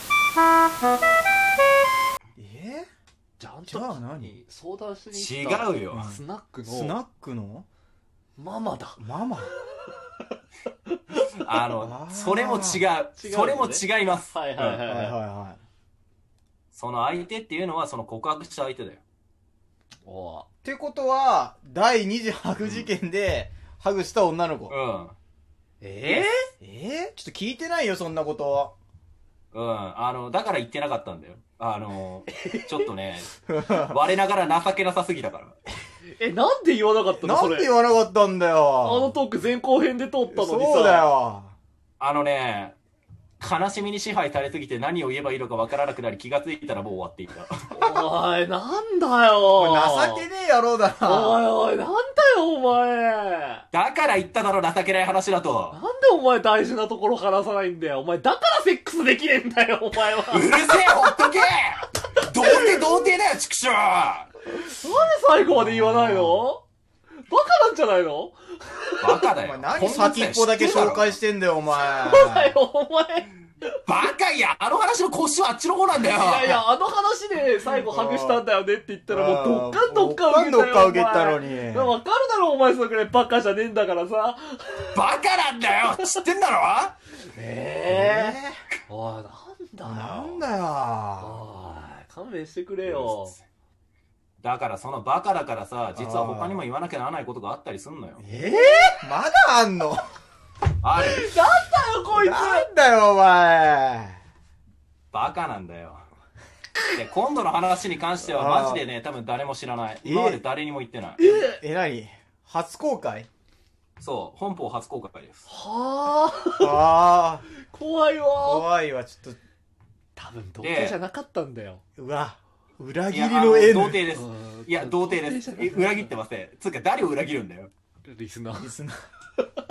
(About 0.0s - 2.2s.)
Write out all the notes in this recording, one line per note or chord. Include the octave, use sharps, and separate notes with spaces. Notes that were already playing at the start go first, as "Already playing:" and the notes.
D6
E4
B3
E5
G5
C#5
C6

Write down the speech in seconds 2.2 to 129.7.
えじゃあ、じゃあ時何？に相談しに行った。違うよ。スナックのスナックの？ママだ。ママ？あ あの、ーそれも違う。違うのねそれも違います。はいはいはいはいはいはい。はその相手っていうのは、その告白した相手だよ。おい。ってことは、第2次ハグ事件で、ハグした女の子。うん。ええー、ちょっと聞いてないよ、そんなこと。うん。あの、だから言ってなかったんだよ。あの、ちょっとね、我ながら情けなさすぎたから。え、なんで言わなかったのなんで。言わなかったんだあのよ。トーク前後編で通ったのにさ。そうだ。よ。あのね、悲しみに支配されすぎて何を言えばいいのかわからなくなり気がついたらもう終わっていた。おい、なんだよ。情けねえ野郎だおな。いおい、なんだよ、お前。だから言っただろ、情けない話だとな。んでお前大事なところ話さないんだよ。お前、だかクスできねえんだよ、お前は。うるせえ、ほっとけ童貞童貞だよ、畜生なんで最後まで言わないの？バカなんじゃないの？バカだよ。お前何先っぽだけ紹介してんだよ、お前。だよ、お前。バカいや、あの話の腰はあっちの方なんだよ。いやいや、あの話で最後ハグしたんだよねって言ったらもうどっかんどっかん受けたよ。どっかんどっかん受けたのにわかろ、お前それくらいバカじゃねえんだからさ。バカなんだよ知ってんだろええおい、なんだよ。なんだよ。おい、勘弁してくれよ。だからそのバカだからさ、実は他にも言わなきゃならないことがあったりすんのよ。えー、まだあんの？あれ、なんだよ、こいつなんだよ、お前。バカなんだよ。で、今度の話に関してはマジでね、多分誰も知らない。今まで誰にも言ってない。え、なに初公開？そう、本邦初公開です。はあ、ああ、怖いわ。怖いわ、ちょっ多分、童貞じゃなかったんだよ。と、うわ、裏いや、切りのあの。童貞ですうん。いや、童貞です。え裏切ってません。つうか、誰を裏切るんだよ。リスナー。リスナー